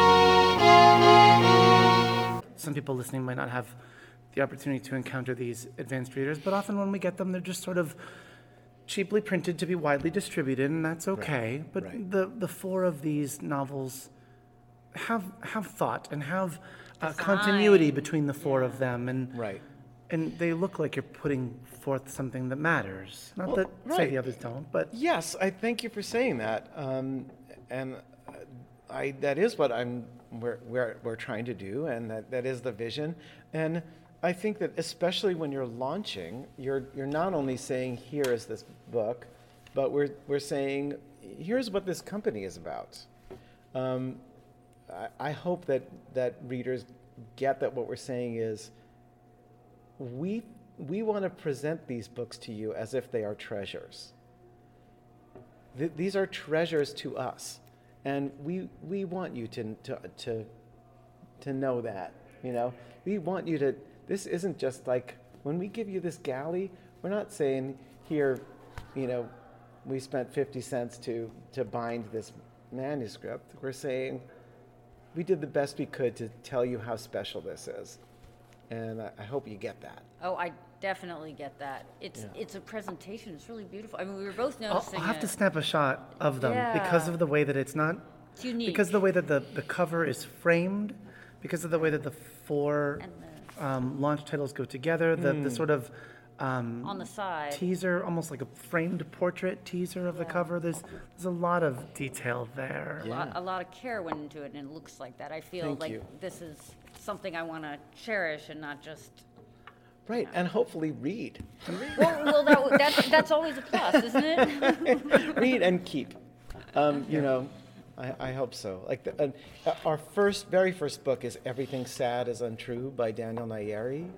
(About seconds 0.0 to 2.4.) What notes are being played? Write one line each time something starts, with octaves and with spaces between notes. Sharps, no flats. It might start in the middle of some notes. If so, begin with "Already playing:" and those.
Already playing: F2 C#3 F#3 F#4 A#4
A#2 F3 F4 G#4
F4 G#4
F#4 A#4